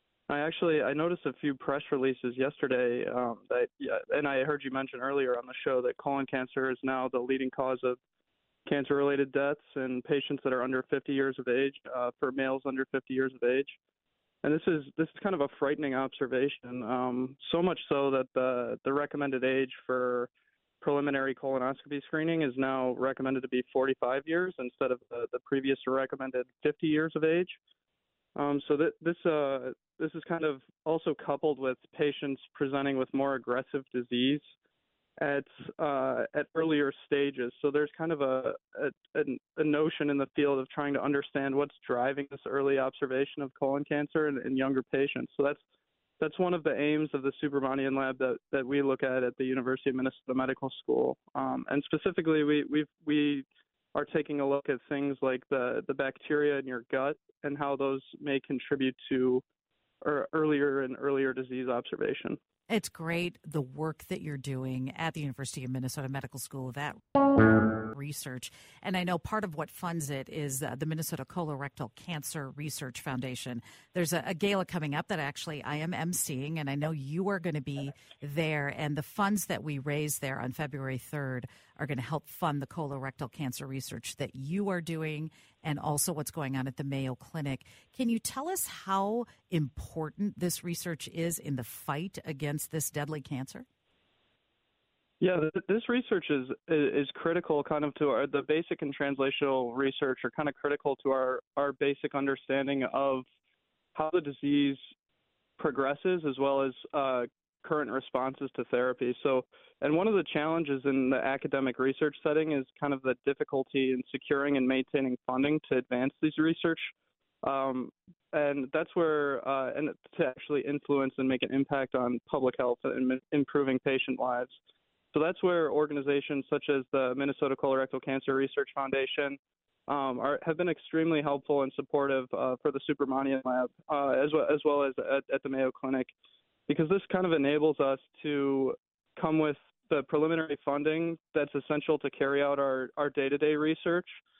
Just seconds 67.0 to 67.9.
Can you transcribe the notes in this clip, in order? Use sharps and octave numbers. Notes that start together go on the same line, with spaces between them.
C#4
A2